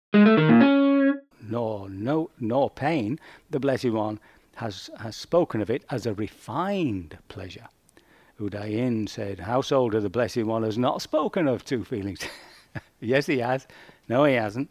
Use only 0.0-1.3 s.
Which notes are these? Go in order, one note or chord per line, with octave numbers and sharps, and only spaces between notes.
G#3
A3
D#3
A#2
C#4